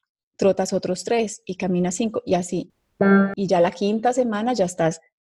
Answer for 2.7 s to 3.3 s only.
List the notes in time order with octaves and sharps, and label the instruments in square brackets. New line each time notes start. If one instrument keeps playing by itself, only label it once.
[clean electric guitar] G3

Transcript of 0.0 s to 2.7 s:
trotas otros tres y caminas cinco y así.